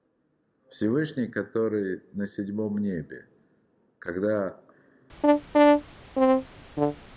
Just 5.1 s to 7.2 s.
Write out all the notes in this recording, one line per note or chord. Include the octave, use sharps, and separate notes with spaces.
D4
D4
C4
D3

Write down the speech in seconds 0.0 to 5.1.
Всевышний, который на седьмом небе, когда